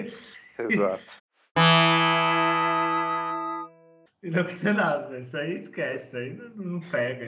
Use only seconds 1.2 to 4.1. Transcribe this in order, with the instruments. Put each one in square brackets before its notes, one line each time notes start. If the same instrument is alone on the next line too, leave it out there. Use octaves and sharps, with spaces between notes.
[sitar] E3 [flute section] E4 A5 D#6